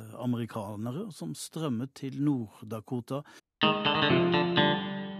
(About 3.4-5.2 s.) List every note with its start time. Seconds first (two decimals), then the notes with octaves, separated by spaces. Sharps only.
3.63 D#3 G#3
3.86 D3
3.95 D#3
4.02 D3
4.10 C3 F3
4.34 D3
4.57 D3 G3